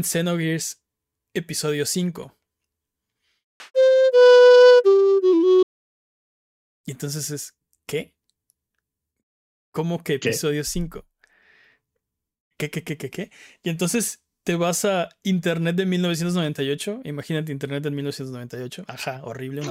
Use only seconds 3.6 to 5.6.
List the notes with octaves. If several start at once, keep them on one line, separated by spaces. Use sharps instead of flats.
C5
B4
G4
F#4
E4
F#4